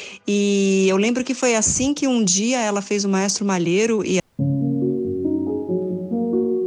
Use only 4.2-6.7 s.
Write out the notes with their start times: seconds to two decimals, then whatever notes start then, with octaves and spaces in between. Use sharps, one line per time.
4.39 C#3
4.60 A#3
4.81 F#4
5.04 F#2
5.24 D#4
5.46 G#4
5.68 F#3
5.90 F#3
6.11 A#3
6.33 F#4